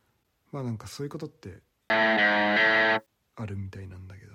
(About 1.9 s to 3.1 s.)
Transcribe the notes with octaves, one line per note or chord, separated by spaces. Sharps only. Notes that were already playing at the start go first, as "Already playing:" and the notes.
Already playing: A2
G#2
A2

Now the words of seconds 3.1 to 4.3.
あるみたいなんだけど。